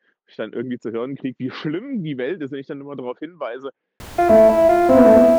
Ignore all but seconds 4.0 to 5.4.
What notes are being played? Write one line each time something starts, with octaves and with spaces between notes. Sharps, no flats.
F4
A3 E4
E4
F4
C4 E4
B3
A3
B3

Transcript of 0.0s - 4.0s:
ich dann irgendwie zu hören kriege, wie schlimm die Welt ist, und ich dann immer darauf hinweise,